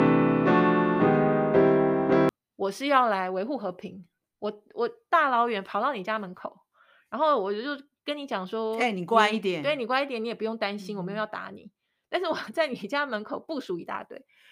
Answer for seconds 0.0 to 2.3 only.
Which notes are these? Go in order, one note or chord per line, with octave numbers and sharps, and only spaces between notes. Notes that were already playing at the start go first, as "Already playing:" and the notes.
Already playing: C3 E3 A3 D4
F3 A3 D4 F#4
D#3 G#3 B3 D#4 G4
D#3 G3 C4 E4 G4
D#3 G3 C4 E4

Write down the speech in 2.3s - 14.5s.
我是要来维护和平，我我大老远跑到你家门口，然后我就跟你讲说，哎，你乖一点，对，你乖一点，你也不用担心，我没有要打你，但是我 在你家门口部署一大堆。